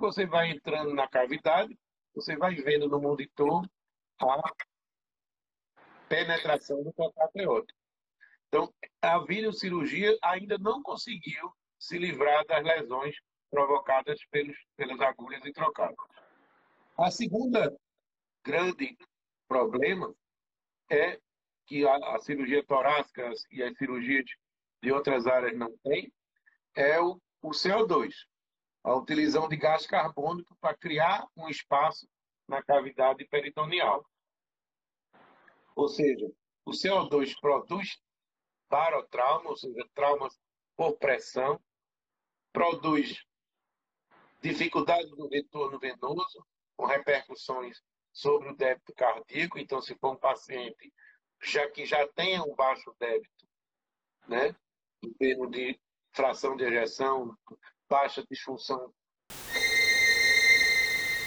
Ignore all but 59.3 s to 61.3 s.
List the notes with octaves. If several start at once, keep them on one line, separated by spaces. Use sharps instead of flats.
A#6 C7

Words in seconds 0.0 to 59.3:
você vai entrando na cavidade, você vai vendo no monitor a penetração do trocáter óptico. Então, a videocirurgia ainda não conseguiu se livrar das lesões provocadas pelos, pelas agulhas e trocáteres. A segunda grande problema é que a, a cirurgia torácica e as cirurgias de outras áreas não têm, é o, o CO2. A utilização de gás carbônico para criar um espaço na cavidade peritoneal. Ou seja, o CO2 produz barotrauma, ou seja, traumas por pressão, produz dificuldade do retorno venoso, com repercussões sobre o débito cardíaco. Então, se for um paciente já que já tenha um baixo débito, né, em termos de fração de ejeção, baixa disfunção